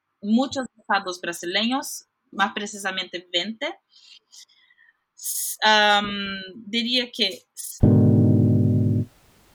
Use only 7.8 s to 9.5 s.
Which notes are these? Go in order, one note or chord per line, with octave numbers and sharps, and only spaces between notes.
G#2 B2 D3 D#3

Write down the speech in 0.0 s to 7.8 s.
muchos estados brasileños, más precisamente 20, diría que